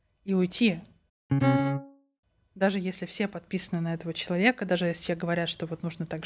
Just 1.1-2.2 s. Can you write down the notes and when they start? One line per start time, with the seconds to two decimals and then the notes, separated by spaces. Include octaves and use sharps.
1.31 C#3
1.41 C3 C#4
1.59 C#3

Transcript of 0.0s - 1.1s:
и уйти.